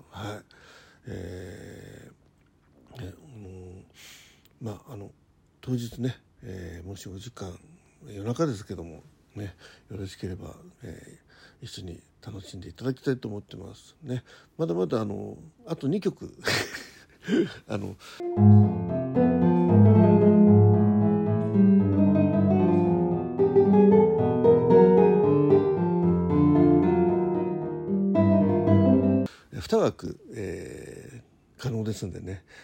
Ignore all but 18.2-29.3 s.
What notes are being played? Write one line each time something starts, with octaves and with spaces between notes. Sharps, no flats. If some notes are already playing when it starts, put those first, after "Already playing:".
Already playing: F4
G#2
F2
C3
F2 B3
F3
G#2 A#3
A3
F3
G#3
F3 G#3
G#2
A2
E3
A2
G3
G2
D4
D#4
D3
D#4
G2 E4
F#4
F3
F4
E2
B2
E2 G4
G4
G3
G#4
E2 A4
B2
E2 A#4
F#3 A#4
D#2 G#4
D3
D#2 G4
F3
F2
D3
F2 F4
F#3 F4
D#2
D#3
D#2
G3
G2 E4
D#4
D#3
F4
G2 E4
C4
G3
C4